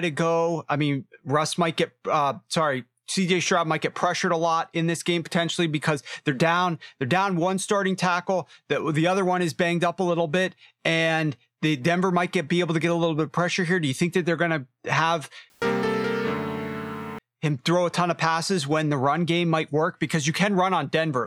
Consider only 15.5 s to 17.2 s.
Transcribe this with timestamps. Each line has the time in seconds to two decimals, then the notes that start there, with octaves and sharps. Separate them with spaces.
15.62 C3 G3 A#3 A#4
15.83 A4
16.04 A#4
16.25 F#2 D3 A3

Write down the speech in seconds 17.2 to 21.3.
him throw a ton of passes when the run game might work because you can run on Denver.